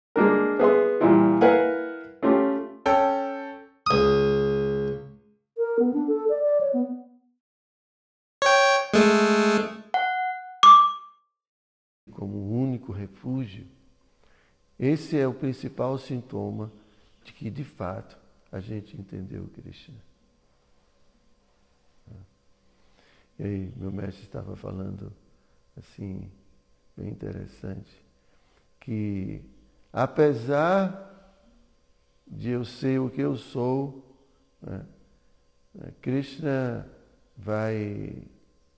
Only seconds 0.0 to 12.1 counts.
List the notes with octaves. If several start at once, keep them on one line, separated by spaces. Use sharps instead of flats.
G#3 A#3 D4 A#4
B3 G#4 E5 C6
A#2 E3 G3 E4 F4
E4 A#4 B4 F5 F#5 G#5
A3 C#4 F4 G4
C#4 A4 G5
C#2 D#6
A#4
B3
D4
A4
D5
D5
C#5
B3
C#5 G5
G#3 A3
F#5
D6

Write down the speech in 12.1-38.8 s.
como o único refúgio, esse é o principal sintoma de que, de fato, a gente entendeu Krishna. E aí, meu mestre estava falando, assim, bem interessante, que apesar de eu ser o que eu sou, né, Krishna vai